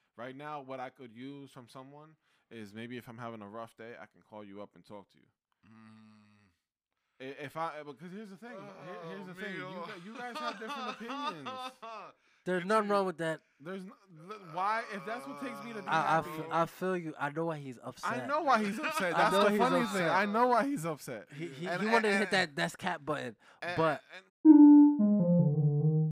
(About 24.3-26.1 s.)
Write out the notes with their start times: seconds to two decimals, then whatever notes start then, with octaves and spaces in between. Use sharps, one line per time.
24.45 D#4
24.51 D4
24.99 G#3
25.20 F3
25.39 D3
25.54 D#3
25.60 D3
25.80 D#3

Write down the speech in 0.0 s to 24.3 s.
Right now, what I could use from someone is maybe if I'm having a rough day, I can call you up and talk to you. Mm. If I because here's the thing. Here- here's the Oh, thing. You, you guys have different opinions. There's nothing wrong with that. There's n- l- why if that's what takes me to be I, I, happy. f- I feel you. I know why he's upset. I know why he's upset. I That's know the he's funny thing. upset. I know why he's upset. He he, And- he and- wanted to hit that that's cap button, And- but and,